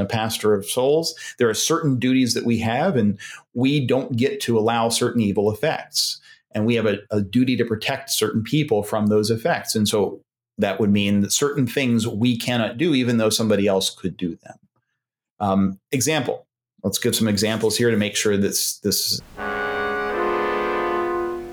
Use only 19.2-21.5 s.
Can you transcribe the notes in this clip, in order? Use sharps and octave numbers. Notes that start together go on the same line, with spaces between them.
G2 G#3 C#4 F#5 D6
B3 D4 F4 A4 C5